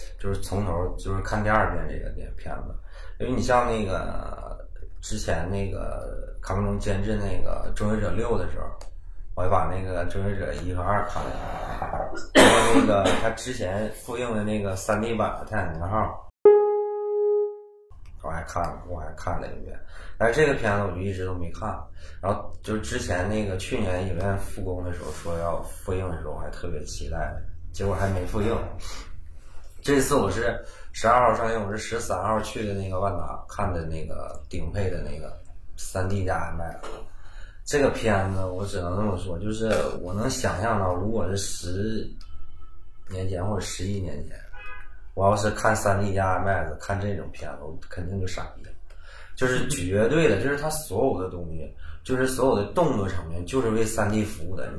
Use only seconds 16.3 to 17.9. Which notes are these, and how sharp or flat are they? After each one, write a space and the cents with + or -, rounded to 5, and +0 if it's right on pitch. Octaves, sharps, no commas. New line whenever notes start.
G#4 +0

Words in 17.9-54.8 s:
我还看了，我还看了一遍，但是这个片子我就一直都没看。然后就是之前那个去年影院复工的时候说要复映的时候，我还特别期待，结果还没复映。这次我是十二号上映，我是十三号去的那个万达看的那个顶配的那个 三 D 加 IMAX。这个片子我只能这么说，就是我能想象到，如果是十年前或者十一年前。我要是看三 D 加 IMAX 看这种片子，我肯定就傻逼了。就是 绝对的，就是它所有的东西，就是所有的动作场面，就是为三 D 服务的。